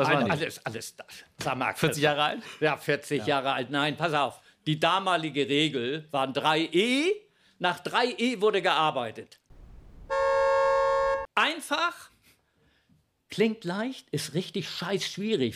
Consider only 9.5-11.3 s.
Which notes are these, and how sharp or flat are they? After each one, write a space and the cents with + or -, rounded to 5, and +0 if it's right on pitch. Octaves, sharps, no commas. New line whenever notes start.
A#4 +0 C#5 -30 A5 +20